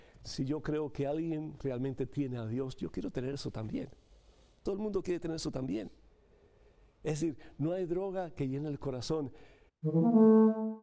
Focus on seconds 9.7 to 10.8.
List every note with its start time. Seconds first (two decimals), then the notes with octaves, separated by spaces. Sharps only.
9.83 D#3
9.93 E3
10.02 A#3
10.12 A3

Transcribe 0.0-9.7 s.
Si yo creo que alguien realmente tiene a Dios, yo quiero tener eso también. Todo el mundo quiere tener eso también. Es decir, no hay droga que llene el corazón